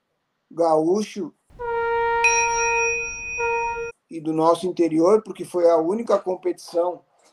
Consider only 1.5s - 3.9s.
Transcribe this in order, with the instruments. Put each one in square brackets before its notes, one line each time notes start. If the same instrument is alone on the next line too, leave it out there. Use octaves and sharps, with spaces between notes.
[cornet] A#4
[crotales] D#7
[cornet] A#4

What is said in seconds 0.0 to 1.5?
gaúcho